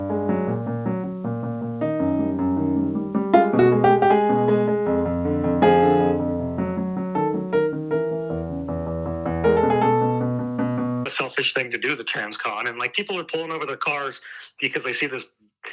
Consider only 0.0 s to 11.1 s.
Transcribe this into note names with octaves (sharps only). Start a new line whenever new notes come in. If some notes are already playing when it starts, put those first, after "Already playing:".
Already playing: G2
G#3
F#3
A#2
A#2
F#3
F#3
A#2
A#2
A#2
D#3 D#4
F#2
G3
F#2
D#3
G3
G3
G3
G#3 F4
B2
F#4
G#3
G4
G#3
G4
G#3 G#4
B2
G#3
G#3
F2
F2
D3
F2
F3 G#4
D3
F2
F2
C3
F#3
F#3
F#3
D#3 A4
F#3
D#3 A#4
D#3
E3 A#4
E3
E2
C#3
E2
E2
E2
E2
G#3 A#4
A4
B2
G#4
B2 A4
B2
B2
B2
B2
B2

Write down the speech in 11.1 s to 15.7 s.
a selfish thing to do the transcon. And like people were pulling over their cars because they see this